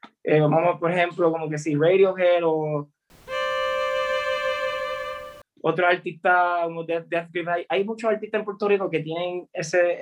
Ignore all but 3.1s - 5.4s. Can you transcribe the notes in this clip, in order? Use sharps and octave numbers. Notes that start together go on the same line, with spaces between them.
C5 D5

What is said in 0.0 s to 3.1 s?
eh, vamos, por ejemplo, como que si Radiohead o